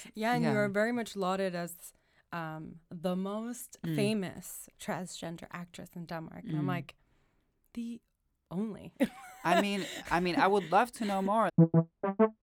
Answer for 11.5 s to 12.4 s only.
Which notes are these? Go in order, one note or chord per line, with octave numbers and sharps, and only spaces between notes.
E3
E3
G3
A3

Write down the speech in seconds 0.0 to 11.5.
Yeah, and Yeah. you are very much lauded as um, the most Mm. famous transgender actress in Denmark. And I'm Mm. like, the only. I mean, I mean, I would love to know more.